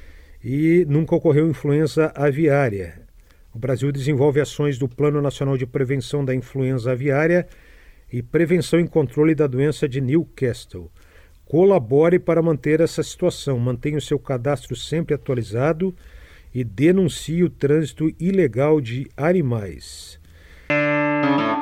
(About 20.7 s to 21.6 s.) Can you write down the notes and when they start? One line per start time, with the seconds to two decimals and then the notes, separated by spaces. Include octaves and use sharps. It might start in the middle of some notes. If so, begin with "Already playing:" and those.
Already playing: D3
21.23 C#3
21.38 A2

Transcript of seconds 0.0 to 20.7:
e nunca ocorreu influenza aviária. O Brasil desenvolve ações do Plano Nacional de Prevenção da Influenza Aviária e Prevenção e Controle da Doença de Newcastle. Colabore para manter essa situação, mantenha o seu cadastro sempre atualizado e denuncie o trânsito ilegal de animais.